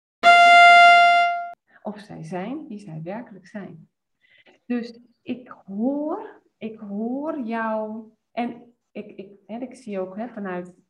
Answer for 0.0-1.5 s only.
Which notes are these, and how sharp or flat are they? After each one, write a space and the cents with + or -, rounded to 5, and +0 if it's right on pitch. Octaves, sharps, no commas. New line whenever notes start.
F5 -5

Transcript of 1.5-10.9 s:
of zij zijn wie zij werkelijk zijn. Dus ik hoor, ik hoor jou, en ik, ik, hè, ik zie ook hè, vanuit